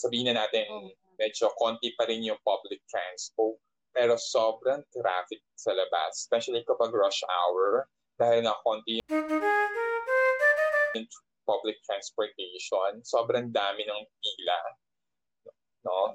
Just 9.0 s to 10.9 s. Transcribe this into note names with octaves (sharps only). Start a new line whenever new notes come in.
D#4
D#4
G#4
A#4
C5
D5
D#5
D5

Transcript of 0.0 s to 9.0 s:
sabihin na natin, medyo konti pa rin yung public transport. Pero sobrang traffic sa labas, especially kapag rush hour, dahil na konti